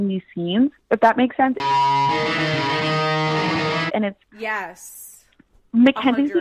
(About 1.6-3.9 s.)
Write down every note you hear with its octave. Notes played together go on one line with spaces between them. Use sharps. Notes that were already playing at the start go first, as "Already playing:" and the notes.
Already playing: C#3
D#3
E3
D#3
C#3
D#3
D#3
A#3
G#3
F#3
E3
D#3
E3